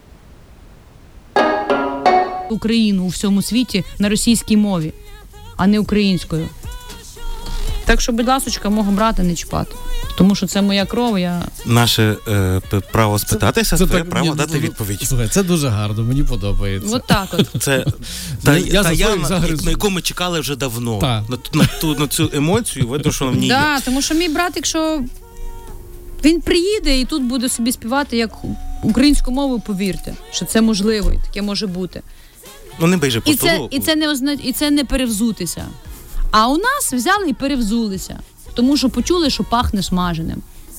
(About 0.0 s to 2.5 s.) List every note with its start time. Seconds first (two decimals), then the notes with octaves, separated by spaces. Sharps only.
1.36 D#4 G#4
1.70 C#3
2.06 F#4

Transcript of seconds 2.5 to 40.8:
Україну у всьому світі на російській мові, а не українською. Так що, будь ласочка, мого брата не чіпати. Тому що це моя кров, я Наше е, право спитатися, це, твоє так, право ні, дати ну, відповідь. Слухай, це дуже гарно, мені подобається. от так от. Це та, Я та Яна, загризу. на яку ми чекали вже давно. Так. На, ту- на, ту, на цю емоцію, видно, що в ній є. Да, тому що мій брат, якщо він приїде і тут буде собі співати як українську мову, повірте, що це можливо і таке може бути. Ну не бейже по І це, і, це не озна... і це не перевзутися. А у нас взяли і перевзулися, тому що почули, що пахне смаженим.